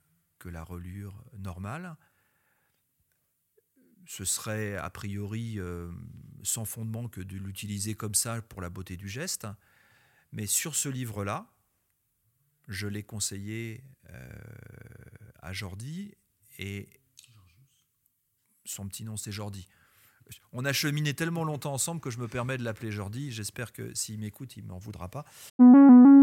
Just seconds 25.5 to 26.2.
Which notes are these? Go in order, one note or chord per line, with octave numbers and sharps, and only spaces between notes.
B3
C#4
B3
C#4